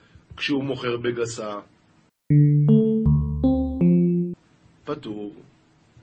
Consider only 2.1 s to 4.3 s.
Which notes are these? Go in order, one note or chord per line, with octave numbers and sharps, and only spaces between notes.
D3
A3
D2
C4
F3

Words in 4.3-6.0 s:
פטור.